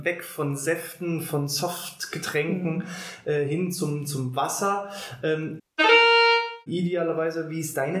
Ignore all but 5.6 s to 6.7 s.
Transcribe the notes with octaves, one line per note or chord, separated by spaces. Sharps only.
D#4
A4
A#4